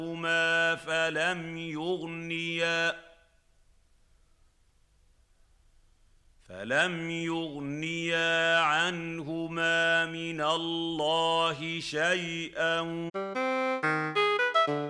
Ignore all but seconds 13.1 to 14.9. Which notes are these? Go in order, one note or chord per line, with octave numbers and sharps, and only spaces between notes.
G3
C4
D#3
G#4
B4
E5
D3